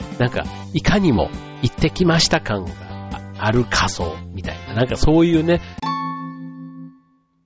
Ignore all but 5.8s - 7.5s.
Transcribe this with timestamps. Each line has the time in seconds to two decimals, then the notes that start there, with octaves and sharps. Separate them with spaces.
5.82 E3 C4 A5 C#6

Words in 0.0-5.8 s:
なんか、いかにも行ってきました感がある仮想みたいな、なんかそういうね、